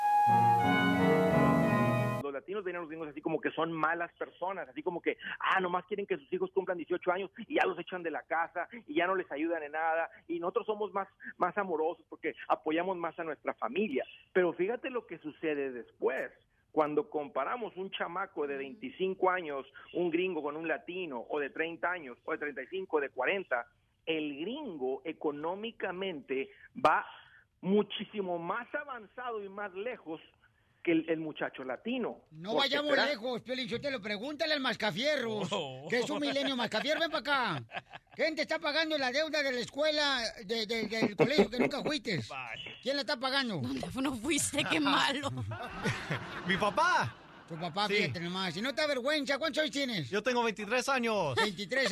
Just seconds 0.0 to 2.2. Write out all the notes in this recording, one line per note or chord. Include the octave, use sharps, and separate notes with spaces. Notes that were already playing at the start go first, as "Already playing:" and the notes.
Already playing: G#5
A#2 F#3 A#3
F#2 C#3 G#3 F#5
F#2 D#3 A#3 E5
D#2 C#3 E3 G#3 E5
B2 G#3 D#5